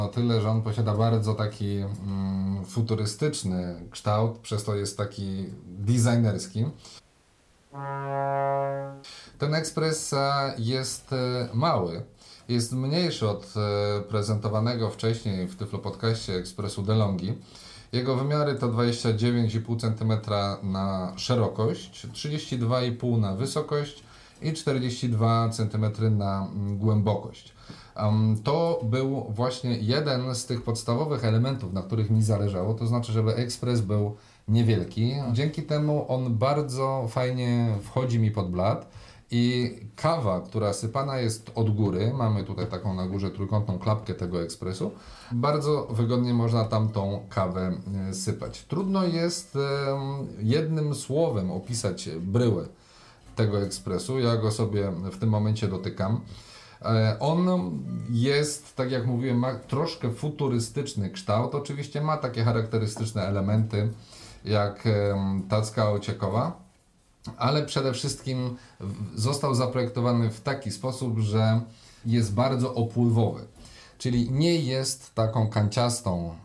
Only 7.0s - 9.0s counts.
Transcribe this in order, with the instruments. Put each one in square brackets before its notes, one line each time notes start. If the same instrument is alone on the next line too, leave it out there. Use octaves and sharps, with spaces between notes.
[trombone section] C#3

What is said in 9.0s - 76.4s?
Ten ekspres e, jest e, mały, jest mniejszy od e, prezentowanego wcześniej w Tyflo Podcaście ekspresu DeLonghi. Jego wymiary to 29,5 cm na szerokość, 32,5 na wysokość i 42 cm na mm, głębokość. To był właśnie jeden z tych podstawowych elementów, na których mi zależało, to znaczy, żeby ekspres był niewielki. Dzięki temu on bardzo fajnie wchodzi mi pod blat. I kawa, która sypana jest od góry, mamy tutaj taką na górze trójkątną klapkę tego ekspresu, bardzo wygodnie można tam tą kawę e, sypać. Trudno jest jednym słowem opisać bryłę tego ekspresu. Ja go sobie w tym momencie dotykam. E, on jest, tak jak mówiłem, ma troszkę futurystyczny kształt. Oczywiście ma takie charakterystyczne elementy jak tacka ociekowa, ale przede wszystkim został zaprojektowany w taki sposób, że jest bardzo opływowy. Czyli nie jest taką kanciastą